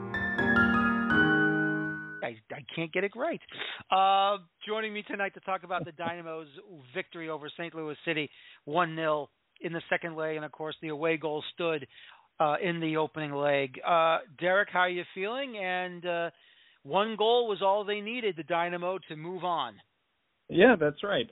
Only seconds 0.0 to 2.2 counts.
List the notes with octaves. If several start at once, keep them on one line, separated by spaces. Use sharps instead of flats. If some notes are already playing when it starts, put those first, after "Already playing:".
Already playing: A#2 G3 A#3
A6
A#2 G3 A#3 G#6
F6
D#6
D#3 G#3 F#6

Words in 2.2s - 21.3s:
I I can't get it right. Uh, joining me tonight to talk about the Dynamo's victory over St. Louis City, one 0 in the second leg, and of course the away goal stood uh, in the opening leg. Uh, Derek, how are you feeling? And uh, one goal was all they needed, the Dynamo, to move on. Yeah, that's right.